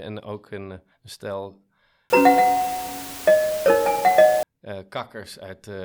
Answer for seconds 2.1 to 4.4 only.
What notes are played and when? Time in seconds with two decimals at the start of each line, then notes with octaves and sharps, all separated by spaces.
2.13 C#4 F#4 B4 A#5
2.25 F#5
2.38 F#5
3.27 D#5
3.66 D#4 A#4 C#5
3.86 G#5
4.05 F#5
4.18 D#5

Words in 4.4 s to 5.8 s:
kakkers uit